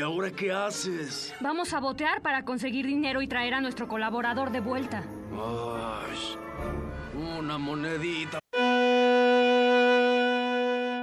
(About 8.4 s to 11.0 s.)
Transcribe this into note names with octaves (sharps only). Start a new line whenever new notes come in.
B3 B4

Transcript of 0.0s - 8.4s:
ahora qué haces? Vamos a botear para conseguir dinero y traer a nuestro colaborador de vuelta. Ay, una monedita,